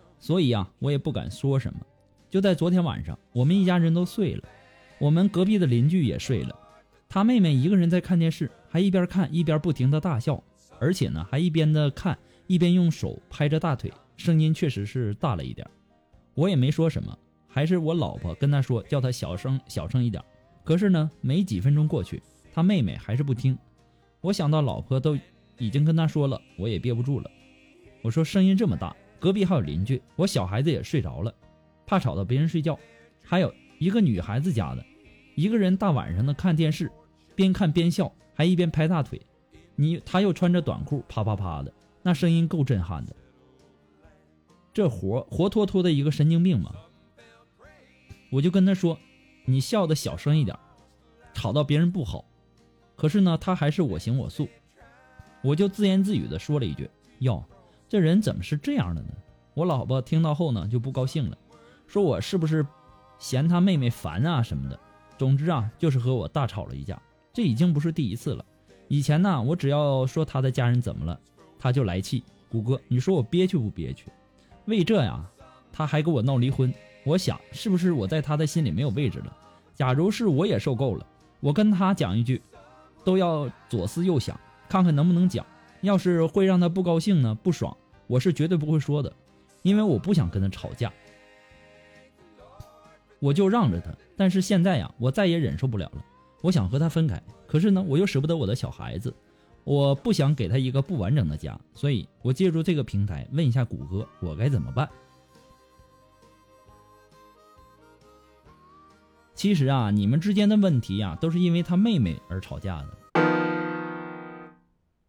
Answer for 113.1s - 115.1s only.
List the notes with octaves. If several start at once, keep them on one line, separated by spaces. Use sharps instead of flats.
D#3 F3 B3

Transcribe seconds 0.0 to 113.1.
所以啊，我也不敢说什么。就在昨天晚上，我们一家人都睡了，我们隔壁的邻居也睡了，他妹妹一个人在看电视，还一边看一边不停的大笑，而且呢，还一边的看一边用手拍着大腿，声音确实是大了一点。我也没说什么，还是我老婆跟他说，叫他小声小声一点。可是呢，没几分钟过去，他妹妹还是不听。我想到老婆都已经跟他说了，我也憋不住了。我说声音这么大，隔壁还有邻居，我小孩子也睡着了，怕吵到别人睡觉。还有一个女孩子家的，一个人大晚上的看电视，边看边笑，还一边拍大腿。你他又穿着短裤，啪啪啪的，那声音够震撼的。这活活脱脱的一个神经病嘛！我就跟他说：“你笑的小声一点，吵到别人不好。”可是呢，他还是我行我素。我就自言自语的说了一句：“哟。”这人怎么是这样的呢？我老婆听到后呢就不高兴了，说我是不是嫌他妹妹烦啊什么的。总之啊，就是和我大吵了一架。这已经不是第一次了。以前呢，我只要说他的家人怎么了，他就来气。谷歌，你说我憋屈不憋屈？为这呀，他还跟我闹离婚。我想，是不是我在他的心里没有位置了？假如是我也受够了，我跟他讲一句，都要左思右想，看看能不能讲。要是会让他不高兴呢，不爽。我是绝对不会说的，因为我不想跟他吵架，我就让着他。但是现在呀，我再也忍受不了了，我想和他分开。可是呢，我又舍不得我的小孩子，我不想给他一个不完整的家，所以我借助这个平台问一下谷歌，我该怎么办？其实啊，你们之间的问题呀，都是因为他妹妹而吵架的，